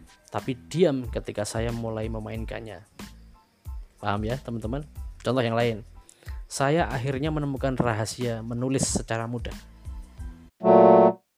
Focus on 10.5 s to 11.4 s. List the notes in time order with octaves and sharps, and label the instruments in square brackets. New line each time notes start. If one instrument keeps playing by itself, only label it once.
[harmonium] A#2 F#3 A3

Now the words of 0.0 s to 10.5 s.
tapi diam ketika saya mulai memainkannya. Paham ya, teman-teman? Contoh yang lain. Saya akhirnya menemukan rahasia menulis secara mudah.